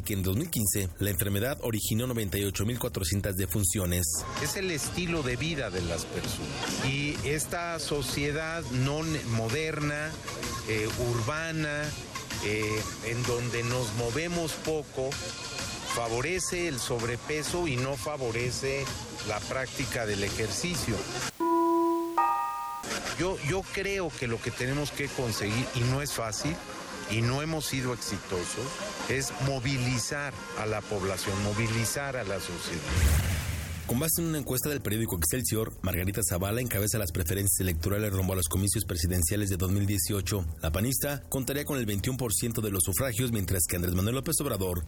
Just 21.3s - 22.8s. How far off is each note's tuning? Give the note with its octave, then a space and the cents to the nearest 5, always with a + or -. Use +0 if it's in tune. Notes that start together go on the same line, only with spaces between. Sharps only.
E4 +40 B5 +0
G5 +45 A#5 +15 D#6 -35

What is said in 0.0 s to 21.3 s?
que en 2015 la enfermedad originó 98.400 defunciones. Es el estilo de vida de las personas y esta sociedad no moderna, eh, urbana, eh, en donde nos movemos poco, favorece el sobrepeso y no favorece la práctica del ejercicio.